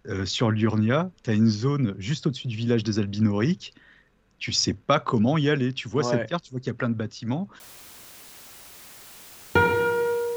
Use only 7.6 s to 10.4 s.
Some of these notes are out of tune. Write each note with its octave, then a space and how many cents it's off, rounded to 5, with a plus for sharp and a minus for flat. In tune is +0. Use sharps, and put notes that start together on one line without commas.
A#4 +30